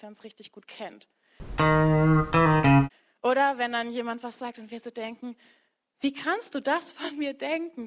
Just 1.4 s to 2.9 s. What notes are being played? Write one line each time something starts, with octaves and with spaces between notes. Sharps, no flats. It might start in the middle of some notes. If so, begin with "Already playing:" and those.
D#3
E3
D#3
C#3